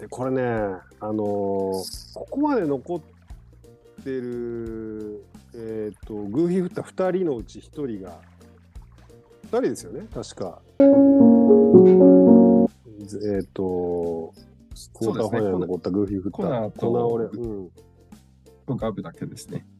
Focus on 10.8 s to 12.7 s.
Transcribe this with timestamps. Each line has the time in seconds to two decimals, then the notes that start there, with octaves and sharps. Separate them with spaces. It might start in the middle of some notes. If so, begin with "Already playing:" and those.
Already playing: C#4
10.93 C#4
11.20 A#3
11.47 G#4
11.73 F#3
12.00 C#4
12.27 A#3